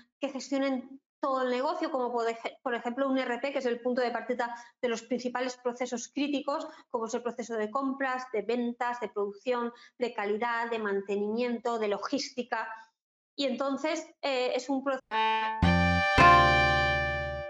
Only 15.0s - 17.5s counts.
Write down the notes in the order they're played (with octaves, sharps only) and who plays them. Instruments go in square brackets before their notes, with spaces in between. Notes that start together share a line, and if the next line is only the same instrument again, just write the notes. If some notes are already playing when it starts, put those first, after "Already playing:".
[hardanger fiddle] A3
[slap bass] F2 F3 [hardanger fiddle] D5 G5
[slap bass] D2 C3 [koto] F4 C5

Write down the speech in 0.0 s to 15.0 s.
que gestionen todo el negocio, como por ejemplo un RP, que es el punto de partida de los principales procesos críticos, como es el proceso de compras, de ventas, de producción, de calidad, de mantenimiento, de logística. Y entonces eh, es, un,